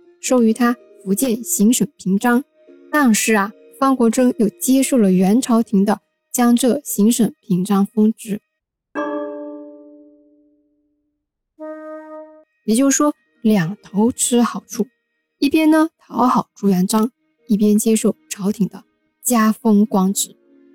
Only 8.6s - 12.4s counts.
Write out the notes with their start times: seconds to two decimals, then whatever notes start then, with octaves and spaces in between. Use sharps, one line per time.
8.95 D4 D#4 G#4 D5 C6 D6
11.58 D#4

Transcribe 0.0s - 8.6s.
授予他福建行省平章。但是啊，方国珍又接受了元朝廷的江浙行省平章封职。